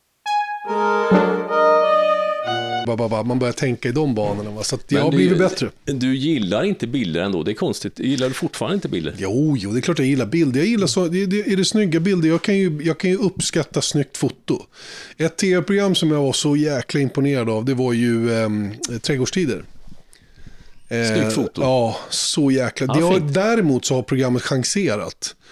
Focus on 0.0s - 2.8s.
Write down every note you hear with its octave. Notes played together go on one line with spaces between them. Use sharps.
G#5
G#3 A4 A#4
F#3 D4
A#4 D#5
D5
A#2 F#5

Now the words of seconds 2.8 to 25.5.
Ba, ba, ba. Man börjar tänka i de banorna. Va? Så att jag har blivit bättre. Du gillar inte bilder ändå, det är konstigt. Gillar du fortfarande inte bilder? Jo, jo, det är klart jag gillar bilder. Jag gillar så, det, det, är det snygga bilder? Jag kan, ju, jag kan ju uppskatta snyggt foto. Ett tv-program som jag var så jäkla imponerad av, det var ju ehm, Trädgårdstider. Eh, Snyggt foto. Ja, så jäkla. Ja, det har, däremot så har programmet chanserat.